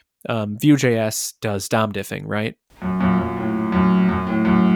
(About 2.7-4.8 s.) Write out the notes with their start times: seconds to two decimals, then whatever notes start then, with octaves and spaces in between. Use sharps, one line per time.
2.82 F#2
3.00 F#2 A#2
3.19 F#2
3.37 A2
3.72 F#2
4.09 F#2
4.27 A2
4.45 F#2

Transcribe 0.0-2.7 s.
um, Vue.js does DOM diffing, right?